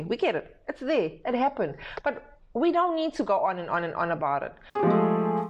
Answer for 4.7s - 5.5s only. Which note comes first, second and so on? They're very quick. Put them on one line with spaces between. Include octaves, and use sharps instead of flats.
G#4 G4 F3 G#3 A3